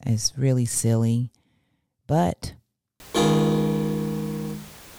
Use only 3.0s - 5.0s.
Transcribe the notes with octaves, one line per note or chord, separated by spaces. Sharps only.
C#2 D#3 F4 G#4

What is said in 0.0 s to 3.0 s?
It's really silly. But